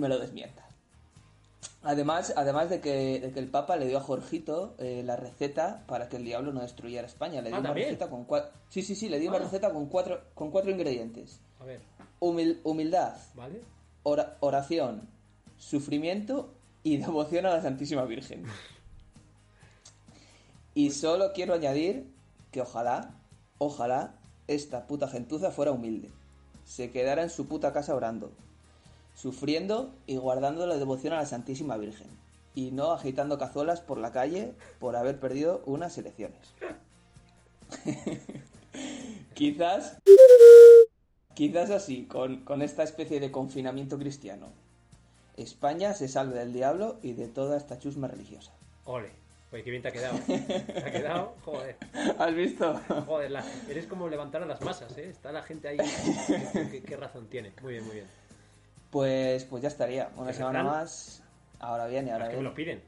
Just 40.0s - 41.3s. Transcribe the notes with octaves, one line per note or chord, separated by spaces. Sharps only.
G4
C5
B4
A#4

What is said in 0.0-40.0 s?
me lo desmienta. Además, además de que, de que el Papa le dio a Jorgito eh, la receta para que el diablo no destruyera España. Le dio Ah, una ¿también? receta con cuatro. Sí, sí, sí, le dio una Ah. receta con cuatro, con cuatro ingredientes. A ver, Humil- humildad, oración, sufrimiento y devoción a la Santísima Virgen. Y solo quiero añadir que ojalá, ojalá, esta puta gentuza fuera humilde. Se quedara en su puta casa orando, sufriendo y guardando la devoción a la Santísima Virgen. Y no agitando cazuelas por la calle por haber perdido unas elecciones. quizás,